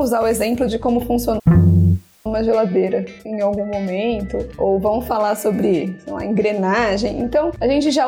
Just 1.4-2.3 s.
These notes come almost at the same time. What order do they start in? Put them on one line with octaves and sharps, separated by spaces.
E3 F3 F#2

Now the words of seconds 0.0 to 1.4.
usar o exemplo de como funciona